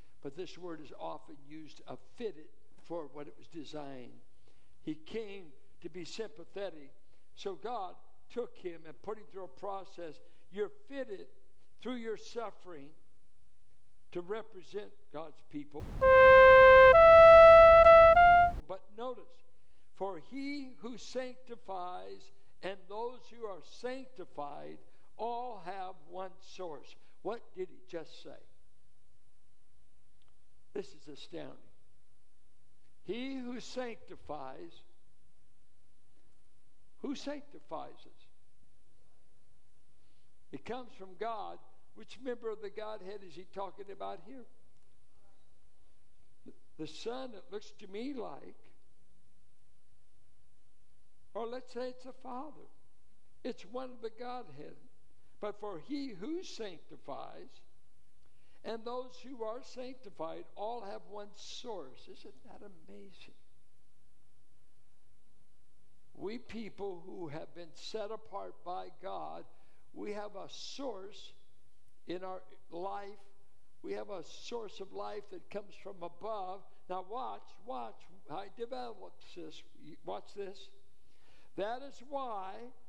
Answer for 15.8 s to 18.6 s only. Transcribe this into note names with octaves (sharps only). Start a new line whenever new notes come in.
C5
E5
E5
F5